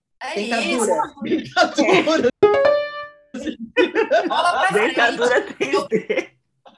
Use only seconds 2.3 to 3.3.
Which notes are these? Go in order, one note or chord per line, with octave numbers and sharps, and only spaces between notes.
G#4
C#5
D5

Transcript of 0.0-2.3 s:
É isso. Dentadura. Dentadura.